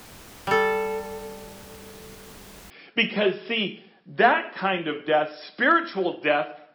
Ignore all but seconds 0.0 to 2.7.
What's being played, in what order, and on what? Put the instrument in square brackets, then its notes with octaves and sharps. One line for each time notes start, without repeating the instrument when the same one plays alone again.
[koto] G3 A4